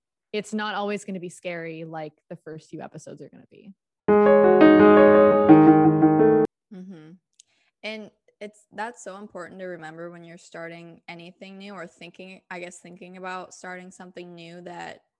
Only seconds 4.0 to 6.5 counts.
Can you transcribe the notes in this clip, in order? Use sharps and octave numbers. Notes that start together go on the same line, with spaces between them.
G#3
C#5
F#4
D#4
G#3
C#5
C#5
G#3
D#3
D#3
D#3
D#3
A3